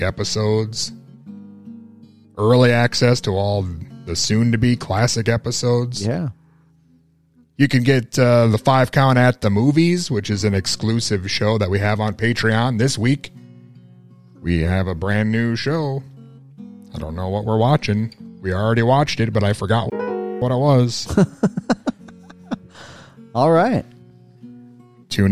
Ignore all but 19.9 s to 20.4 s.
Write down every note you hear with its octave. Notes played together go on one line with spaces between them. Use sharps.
G#3 A#4
B4
F#4 A#4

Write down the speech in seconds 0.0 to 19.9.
episodes, early access to all the soon to be classic episodes. Yeah. You can get uh, the five count at the movies, which is an exclusive show that we have on Patreon this week. We have a brand new show. I don't know what we're watching. We already watched it, but I forgot